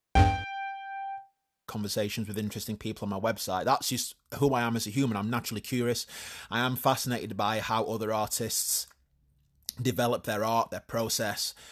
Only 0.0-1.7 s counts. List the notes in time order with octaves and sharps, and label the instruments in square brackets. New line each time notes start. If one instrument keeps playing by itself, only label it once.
[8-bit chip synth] A#1 E2 G2 [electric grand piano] G5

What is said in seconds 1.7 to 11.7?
conversations with interesting people on my website. That's just who I am as a human. I'm naturally curious. I am fascinated by how other artists develop their art, their process,